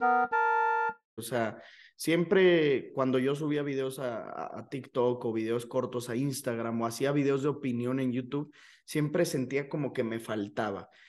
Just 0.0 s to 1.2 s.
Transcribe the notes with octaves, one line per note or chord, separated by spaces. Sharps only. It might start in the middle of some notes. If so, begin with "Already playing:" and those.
B3 A#4
A#4 A5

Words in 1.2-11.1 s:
O sea, siempre cuando yo subía videos a, TikTok o videos cortos a Instagram o hacía videos de opinión en YouTube, siempre sentía como que me faltaba.